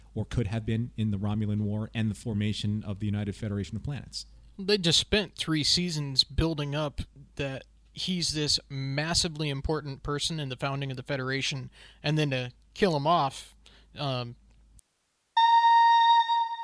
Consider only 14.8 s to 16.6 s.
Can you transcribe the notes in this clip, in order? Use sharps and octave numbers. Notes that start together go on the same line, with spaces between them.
A#5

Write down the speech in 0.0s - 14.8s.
or could have been in the Romulan War and the formation of the United Federation of Planets? They just spent three seasons building up that he's this massively important person in the founding of the Federation, and then to kill him off um,